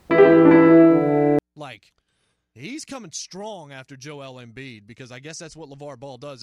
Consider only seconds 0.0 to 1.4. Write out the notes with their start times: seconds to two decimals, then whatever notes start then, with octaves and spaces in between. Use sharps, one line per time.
0.11 E3 E4
0.18 G4
0.25 E4
0.45 D4
0.51 E4
0.91 D3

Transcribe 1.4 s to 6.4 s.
Like he's coming strong after Joel Embiid because I guess that's what LeVar Ball does.